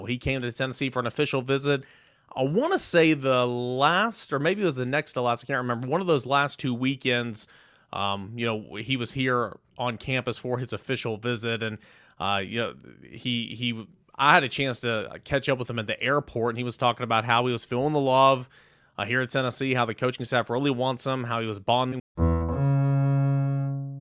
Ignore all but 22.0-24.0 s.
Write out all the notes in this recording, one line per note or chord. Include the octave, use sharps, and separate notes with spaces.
E2
C#3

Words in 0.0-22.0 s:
He came to Tennessee for an official visit. I want to say the last, or maybe it was the next to last. I can't remember. One of those last two weekends um, you know, he was here on campus for his official visit, and uh, you know, he he. I had a chance to catch up with him at the airport, and he was talking about how he was feeling the love uh, here at Tennessee, how the coaching staff really wants him, how he was bonding